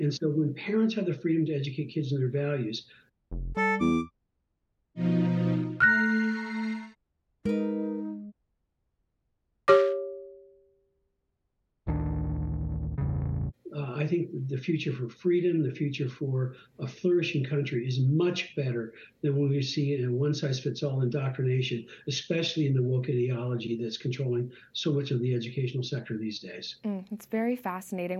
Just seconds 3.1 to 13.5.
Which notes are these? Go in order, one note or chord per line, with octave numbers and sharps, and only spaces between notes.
F1
G3 A4
E2 D6
B2 F3 D#4
A3 A#5 F6 F#6 A#6 C7
G#3 D#4 A#4 B4
G4 C#5 D6
A1 D2 D#3 D4
A1 E2 G2 C#3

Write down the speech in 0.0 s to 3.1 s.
And so when parents have the freedom to educate kids in their values,